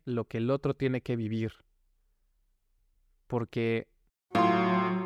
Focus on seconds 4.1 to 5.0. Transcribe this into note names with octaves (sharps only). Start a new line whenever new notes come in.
A2 F#3 F4 C6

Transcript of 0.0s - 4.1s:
lo que el otro tiene que vivir. Porque